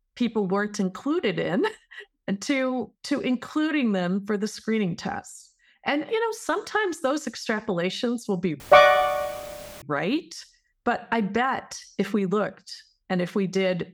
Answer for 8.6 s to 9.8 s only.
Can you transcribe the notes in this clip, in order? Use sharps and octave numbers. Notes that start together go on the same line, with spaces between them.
D5 D#5 F#5 C#6 D6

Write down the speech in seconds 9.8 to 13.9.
right. But I bet if we looked and if we did